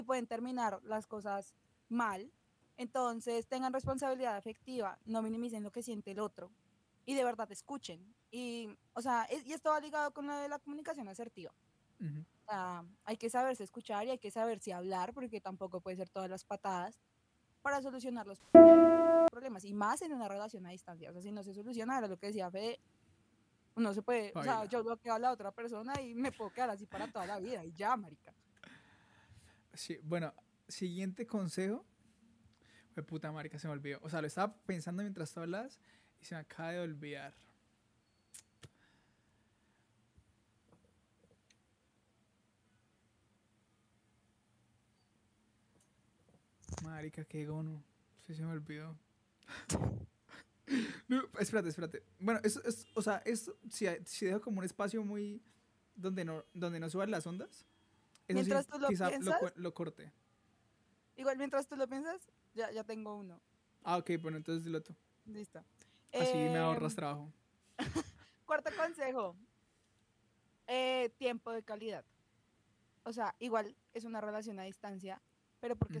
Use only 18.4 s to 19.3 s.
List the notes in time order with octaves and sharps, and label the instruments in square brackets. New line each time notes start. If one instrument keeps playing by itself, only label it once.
[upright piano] E4